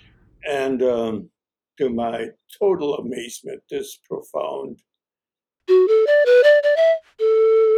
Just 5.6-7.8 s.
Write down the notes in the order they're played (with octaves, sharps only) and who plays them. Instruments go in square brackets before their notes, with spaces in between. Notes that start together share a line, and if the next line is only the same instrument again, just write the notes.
[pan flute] F#4
A4
D5
B4
D5
D5
E5
A4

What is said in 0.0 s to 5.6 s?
And um, to my total amazement, this profound